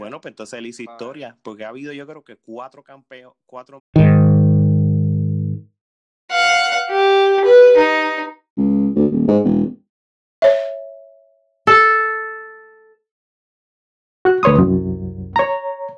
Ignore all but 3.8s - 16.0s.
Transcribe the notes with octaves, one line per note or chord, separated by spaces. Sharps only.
G#2 D#3
F5 F#5
G4
B4
D#4
C#2
D2
D#1
G#2
E1
C#5 E5
A4
F#4 F#6
D2 B4 C#5 C6 D#6
C2 F#2
C#5 A#5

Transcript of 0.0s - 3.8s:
Bueno, pues entonces él hizo historia, porque ha habido yo creo que cuatro campeones, cuatro